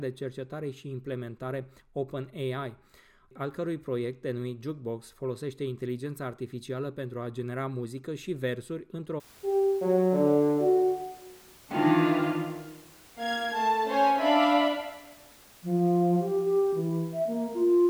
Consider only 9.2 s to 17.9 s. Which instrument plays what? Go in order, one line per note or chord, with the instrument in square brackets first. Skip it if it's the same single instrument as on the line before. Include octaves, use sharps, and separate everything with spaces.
[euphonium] G4
F#3
D3
F#4
[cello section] D#3 E3 [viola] D4 F4 [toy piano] D#4 G5
[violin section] A#3 F5 G#6
A3 A5
C#4 C5 C#5 G#5
D4 E5 F5 B5
[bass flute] F3
G4
G4
E3
E5
A#3
F4